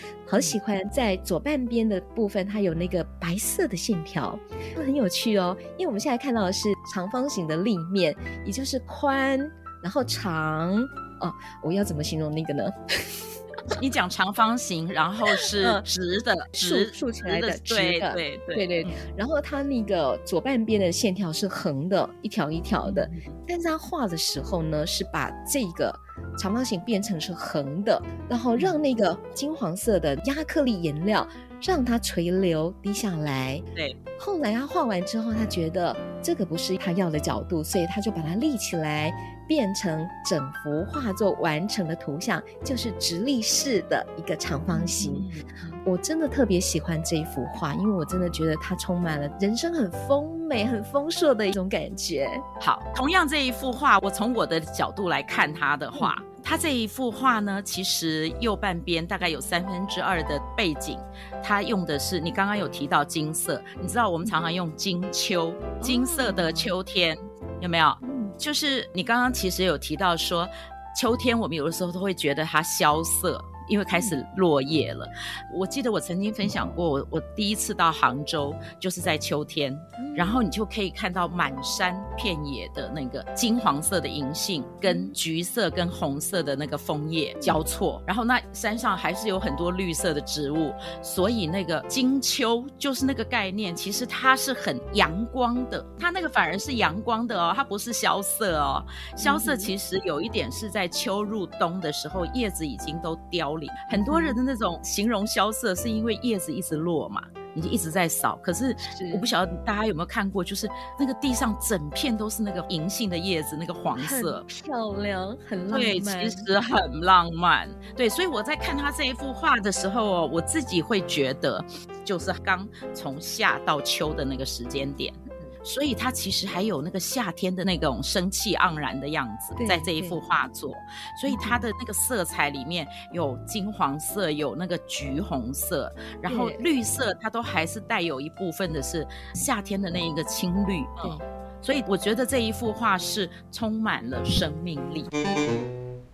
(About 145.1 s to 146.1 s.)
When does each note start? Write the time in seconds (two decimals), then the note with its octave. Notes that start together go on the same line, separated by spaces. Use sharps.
145.13 D3
145.24 G3
145.35 D3
145.46 A#2
145.58 B2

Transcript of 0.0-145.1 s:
好喜欢在左半边的部分，它有那个白色的线条，很有趣哦。因为我们现在看到的是长方形的立面，也就是宽，然后长哦。我要怎么形容那个呢？你讲长方形，然后是直的，竖竖起来的，直的，对对对对。然后它那个左半边的线条是横的，一条一条的。但是它画的时候呢，是把这个。长方形变成是横的，然后让那个金黄色的亚克力颜料让它垂流滴下来。对，后来他画完之后，他觉得这个不是他要的角度，所以他就把它立起来，变成整幅画作完成的图像，就是直立式的一个长方形。嗯、我真的特别喜欢这一幅画，因为我真的觉得它充满了人生很丰美、很丰硕的一种感觉。好，同样这一幅画，我从我的角度来看它的画。嗯它这一幅画呢，其实右半边大概有三分之二的背景，它用的是你刚刚有提到金色，你知道我们常常用金秋，金色的秋天，有没有？就是你刚刚其实有提到说，秋天我们有的时候都会觉得它萧瑟。因为开始落叶了，我记得我曾经分享过，我我第一次到杭州就是在秋天，然后你就可以看到满山遍野的那个金黄色的银杏，跟橘色跟红色的那个枫叶交错，然后那山上还是有很多绿色的植物，所以那个金秋就是那个概念，其实它是很阳光的，它那个反而是阳光的哦，它不是萧瑟哦，萧瑟其实有一点是在秋入冬的时候，叶子已经都凋。很多人的那种形容萧瑟，是因为叶子一直落嘛，你就一直在扫。可是我不晓得大家有没有看过，就是那个地上整片都是那个银杏的叶子，那个黄色，漂亮，很浪漫。对，其实很浪漫。对，所以我在看他这一幅画的时候哦，我自己会觉得，就是刚从夏到秋的那个时间点。所以它其实还有那个夏天的那种生气盎然的样子，在这一幅画作。所以它的那个色彩里面有金黄色，有那个橘红色，然后绿色，它都还是带有一部分的是夏天的那一个青绿。对。所以我觉得这一幅画是充满了生命力。